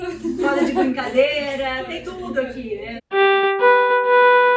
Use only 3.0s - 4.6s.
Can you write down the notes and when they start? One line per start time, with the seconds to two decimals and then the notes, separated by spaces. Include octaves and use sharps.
3.13 G4
3.60 B4
4.06 B4